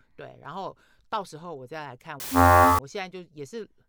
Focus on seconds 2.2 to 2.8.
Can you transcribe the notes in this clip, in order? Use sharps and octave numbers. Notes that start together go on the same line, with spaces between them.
F2